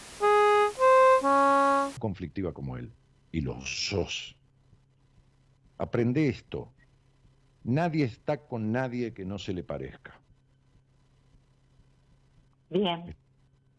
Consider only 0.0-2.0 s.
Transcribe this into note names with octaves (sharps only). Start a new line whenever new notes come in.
G#4
C5
C#4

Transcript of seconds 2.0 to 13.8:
conflictiva como él. Y lo sos. Aprende esto. Nadie está con nadie que no se le parezca. Bien.